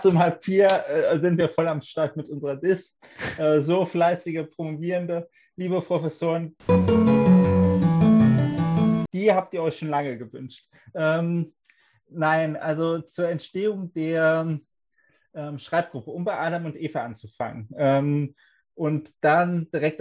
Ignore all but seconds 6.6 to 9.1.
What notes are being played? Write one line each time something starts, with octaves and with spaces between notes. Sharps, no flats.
F#2 B4
A3 A#4
C#3 B4
F#3
F#2
D4
E3
A3
C3
D4
E3
A3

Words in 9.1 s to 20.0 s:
die habt ihr euch schon lange gewünscht. Ähm, nein, also zur Entstehung der ähm, Schreibgruppe, um bei Adam und Eva anzufangen. Ähm, und dann direkt